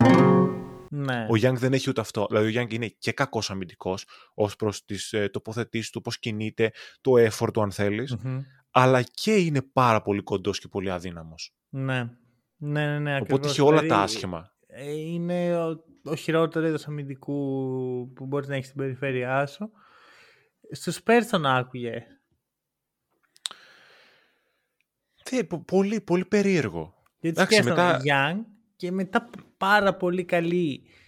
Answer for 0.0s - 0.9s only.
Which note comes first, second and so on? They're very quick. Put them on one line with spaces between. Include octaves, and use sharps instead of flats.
A#2 C4 F#3 E3 C#3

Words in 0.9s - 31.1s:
Ναι. Ο Young δεν έχει ούτε αυτό. Δηλαδή, ο Young είναι και κακός αμυντικός ως προς τις ε, τοποθετήσεις του, πώς κινείται, το effort του, αν θέλεις, Μμμ. Αλλά και είναι πάρα πολύ κοντός και πολύ αδύναμος. Ναι. Ναι, ναι, ναι. Οπότε ακριβώς. είχε όλα Δηλαδή, τα άσχημα. ε, Είναι ο, ο χειρότερο είδος αμυντικού που μπορείς να έχεις στην περιφέρειά σου. Στους Spurs τον άκουγε. Θε, πο- πολύ, πολύ περίεργο. Γιατί Εντάξει, σκέφτομαι μετά- Young και μετά πάρα πολύ καλή